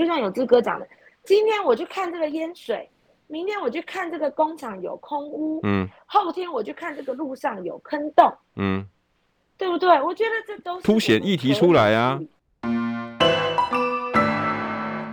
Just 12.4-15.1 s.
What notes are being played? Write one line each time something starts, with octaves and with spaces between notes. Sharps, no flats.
A#2
G#1 E3 C5 E5 E7 F#7
B5
B3 D6 E7
G#1 A2 D4 E6 B6